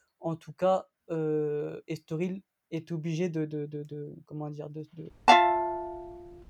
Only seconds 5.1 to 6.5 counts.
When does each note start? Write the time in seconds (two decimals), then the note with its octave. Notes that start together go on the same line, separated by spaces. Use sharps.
5.28 F4 E5 F5 A5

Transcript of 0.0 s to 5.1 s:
en tout cas, euh, Estoril est obligé de, de, de, comment dire de,